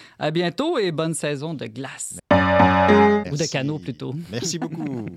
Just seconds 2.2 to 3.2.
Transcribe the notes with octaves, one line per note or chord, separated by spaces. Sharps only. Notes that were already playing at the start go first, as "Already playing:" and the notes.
F#2 D5
F#2
G#3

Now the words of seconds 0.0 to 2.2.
À bientôt et bonne saison de glace.